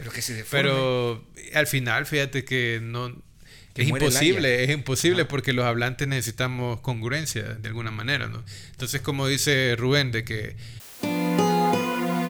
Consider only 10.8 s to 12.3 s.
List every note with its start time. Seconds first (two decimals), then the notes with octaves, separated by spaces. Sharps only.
11.03 F3 B3 D4 F4
11.38 G#4
11.73 B4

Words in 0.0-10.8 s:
Pero que se deforme. Pero al final, fíjate que no, es imposible, es imposible porque los hablantes necesitamos congruencia de alguna manera, ¿no? Entonces, como dice Rubén, de que